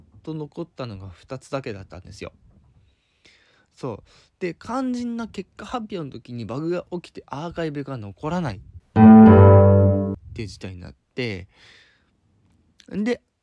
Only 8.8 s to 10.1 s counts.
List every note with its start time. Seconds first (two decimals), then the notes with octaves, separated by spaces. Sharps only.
8.96 A2
9.26 G2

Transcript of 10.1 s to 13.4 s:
ていう事態になって、で、